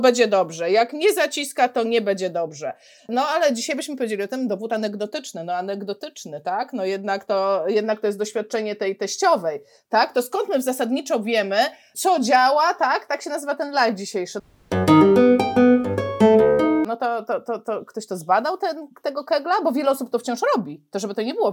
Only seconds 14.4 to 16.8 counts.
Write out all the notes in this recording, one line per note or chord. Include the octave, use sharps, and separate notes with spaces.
F#2
D#3
G3
B3
G5
B3
G2
C#5
A3
D2
D#4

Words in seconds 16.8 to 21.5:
No to, to, to, to ktoś to zbadał, ten, tego kegla? Bo wiele osób to wciąż robi. To żeby to nie było,